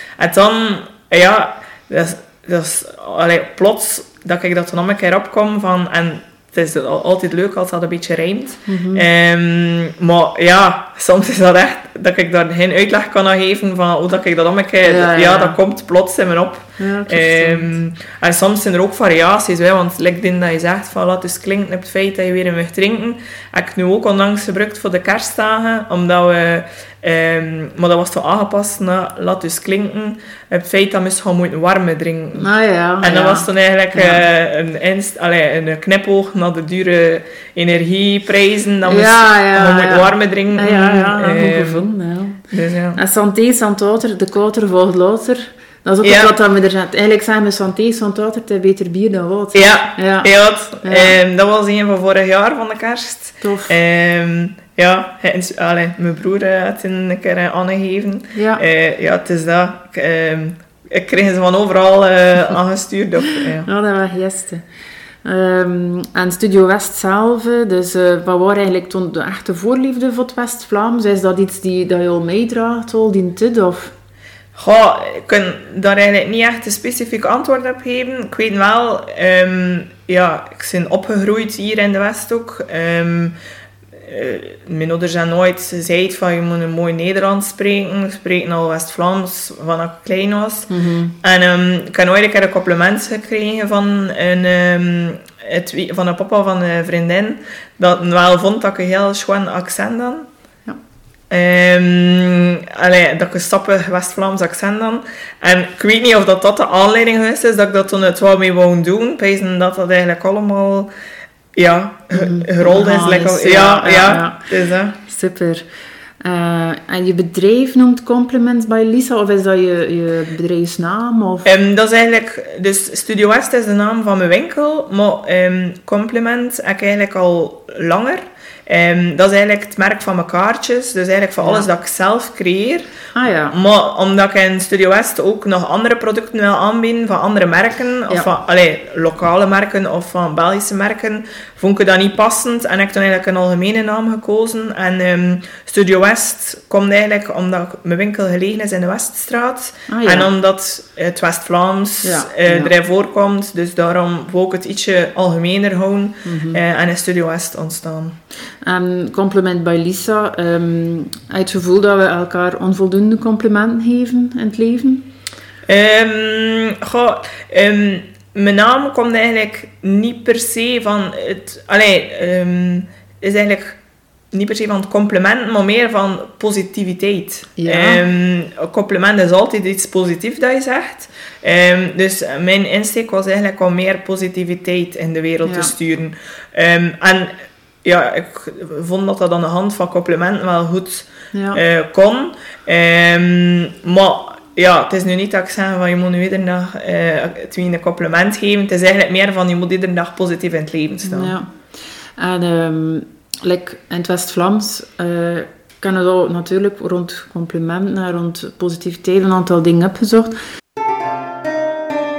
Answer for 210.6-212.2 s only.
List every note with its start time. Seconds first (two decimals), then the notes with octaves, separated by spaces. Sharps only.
210.77 A4
210.88 G4
211.00 C3 G3 F4
211.44 D#4
211.90 D4